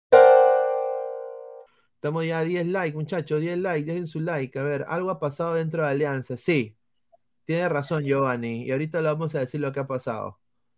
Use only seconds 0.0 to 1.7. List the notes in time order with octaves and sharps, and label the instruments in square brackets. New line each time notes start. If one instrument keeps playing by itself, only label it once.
[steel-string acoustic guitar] A#4 C5 D5 F#5 G5 A5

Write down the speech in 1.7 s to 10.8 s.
Estamos ya a 10 likes, muchachos, 10 likes, dejen su like. A ver, algo ha pasado dentro de Alianza. Sí, tiene razón Giovanni, y ahorita le vamos a decir lo que ha pasado.